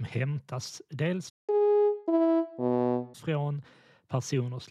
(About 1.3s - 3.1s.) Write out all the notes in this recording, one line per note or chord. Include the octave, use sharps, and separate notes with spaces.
G#4
E4
B2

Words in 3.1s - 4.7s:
från personers